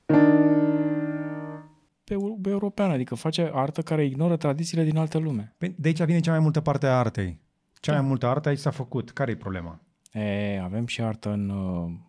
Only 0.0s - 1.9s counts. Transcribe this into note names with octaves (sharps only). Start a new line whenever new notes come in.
D#3 D4